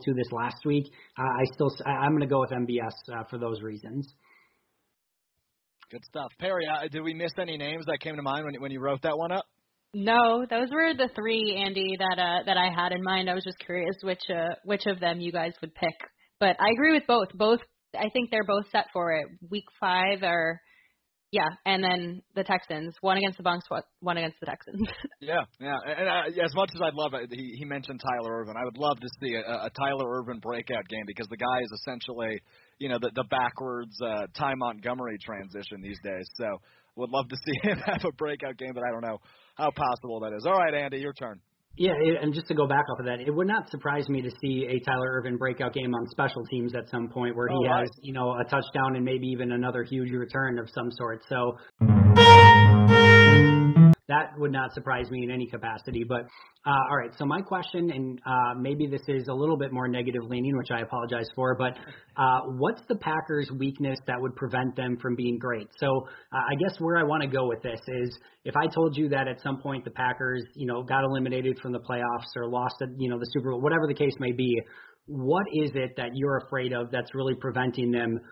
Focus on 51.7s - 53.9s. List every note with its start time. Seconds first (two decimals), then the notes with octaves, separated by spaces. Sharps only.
51.81 A2
51.88 G#2
51.96 G2
52.05 G#2
52.17 G2 A#4
52.42 G#2
52.65 G#2
52.90 G#2 A#4
53.26 D3
53.76 E3